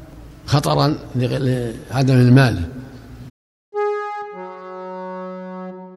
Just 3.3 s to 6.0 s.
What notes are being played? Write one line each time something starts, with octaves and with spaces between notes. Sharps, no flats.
G#4
F#3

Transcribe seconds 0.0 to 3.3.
خطرا لعدم المال.